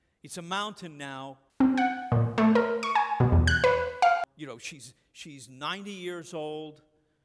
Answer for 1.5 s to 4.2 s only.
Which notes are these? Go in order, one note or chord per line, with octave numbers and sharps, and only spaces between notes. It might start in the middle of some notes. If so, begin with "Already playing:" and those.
C4
F#5
A#2
A3
A#4
C#6
G#5
B2
E2
F#6
B4
F5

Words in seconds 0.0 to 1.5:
It's a mountain now.